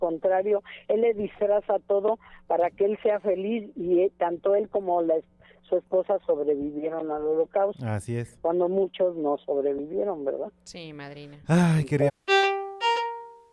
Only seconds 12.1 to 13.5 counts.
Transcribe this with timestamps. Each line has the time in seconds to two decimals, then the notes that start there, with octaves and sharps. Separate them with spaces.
12.28 G4
12.81 A#4